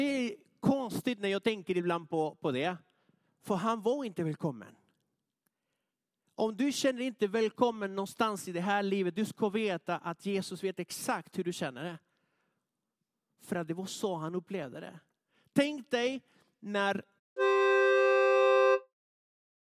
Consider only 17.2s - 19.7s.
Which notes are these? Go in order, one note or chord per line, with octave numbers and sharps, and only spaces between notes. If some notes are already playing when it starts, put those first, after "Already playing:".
G4 C5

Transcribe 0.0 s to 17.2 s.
är konstigt när jag tänker ibland på, på det. För han var inte välkommen. Om du känner inte välkommen någonstans i det här livet, du ska veta att Jesus vet exakt hur du känner det. För att det var så han upplevde det. Tänk dig när,